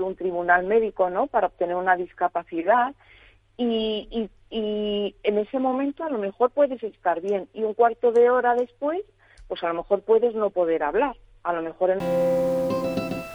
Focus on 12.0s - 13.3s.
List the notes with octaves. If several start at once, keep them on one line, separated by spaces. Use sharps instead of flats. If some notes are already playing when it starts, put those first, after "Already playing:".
Already playing: C#3 F3 C4 E4
C5
E5
E5
E5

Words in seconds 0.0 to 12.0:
un tribunal médico, ¿no? Para obtener una discapacidad y, y, en ese momento a lo mejor puedes estar bien y un cuarto de hora después, pues a lo mejor puedes no poder hablar. A lo mejor en